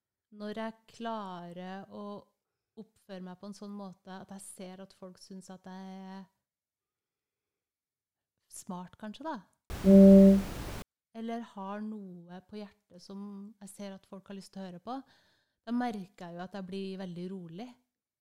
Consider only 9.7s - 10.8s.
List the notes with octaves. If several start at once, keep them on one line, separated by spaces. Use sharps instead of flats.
G3